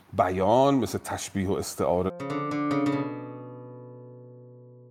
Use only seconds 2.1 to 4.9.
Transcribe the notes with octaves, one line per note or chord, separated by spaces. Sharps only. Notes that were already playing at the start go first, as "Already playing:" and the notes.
Already playing: F3
C#3
D3
D3
C#3
C#3
B2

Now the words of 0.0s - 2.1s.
بیان مثل تشبیه و استعاره